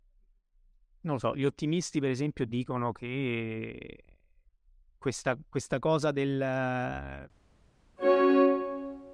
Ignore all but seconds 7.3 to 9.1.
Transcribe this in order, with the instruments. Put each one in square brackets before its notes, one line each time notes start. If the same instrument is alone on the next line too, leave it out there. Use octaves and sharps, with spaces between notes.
[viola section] C#4 F#4 C#5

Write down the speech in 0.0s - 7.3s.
non lo so, gli ottimisti per esempio dicono che questa, questa cosa del,